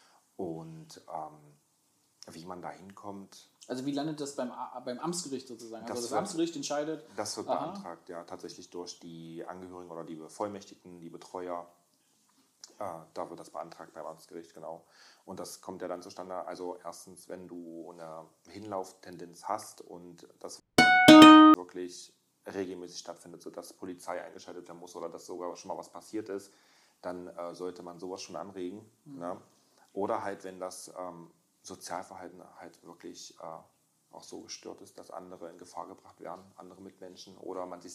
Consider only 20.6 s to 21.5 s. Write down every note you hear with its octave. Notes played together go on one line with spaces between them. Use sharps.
F#5
D#4
D#5